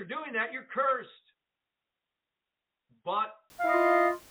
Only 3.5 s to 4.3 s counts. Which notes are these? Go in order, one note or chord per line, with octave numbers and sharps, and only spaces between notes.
E4 F4 D#5 F5